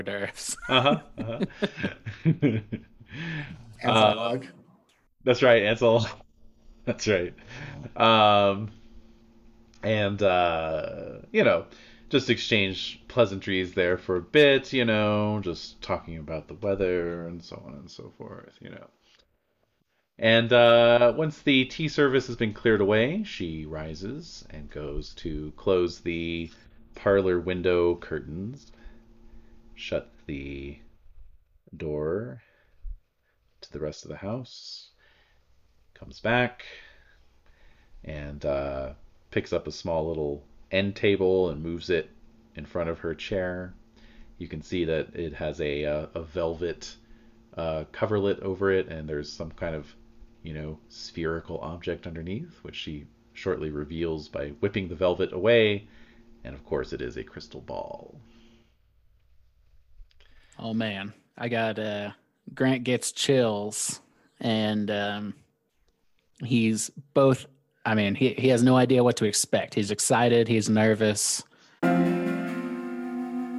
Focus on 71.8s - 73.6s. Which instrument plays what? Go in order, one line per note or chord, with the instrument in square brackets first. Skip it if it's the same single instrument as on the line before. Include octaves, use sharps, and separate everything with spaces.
[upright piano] F3 C4 F4 [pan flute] A3
[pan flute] G3
A3
B3